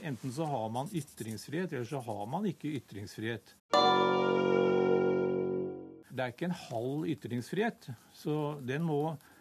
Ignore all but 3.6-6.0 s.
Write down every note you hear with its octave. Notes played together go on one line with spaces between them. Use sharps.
F#1 A#4 D5 F#5 B5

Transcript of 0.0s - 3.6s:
Enten så har man ytringsfrihet, eller så har man ikke ytringsfrihet.